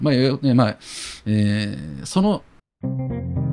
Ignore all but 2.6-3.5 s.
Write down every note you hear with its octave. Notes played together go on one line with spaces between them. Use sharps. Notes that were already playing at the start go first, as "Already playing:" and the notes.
C3 G3 C4
C4
F2 F3 A#3
C3 D#3 G3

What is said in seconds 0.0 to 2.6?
まあよねまあえーその、